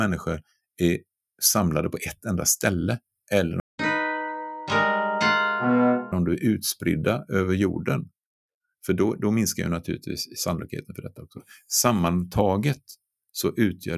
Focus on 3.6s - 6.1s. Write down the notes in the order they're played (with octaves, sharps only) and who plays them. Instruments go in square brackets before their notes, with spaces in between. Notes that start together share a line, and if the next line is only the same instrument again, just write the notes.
[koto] D#4 B4
G3 G#3 A#4
F4 F5 F#5
[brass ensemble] B2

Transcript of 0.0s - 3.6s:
människor är samlade på ett enda ställe eller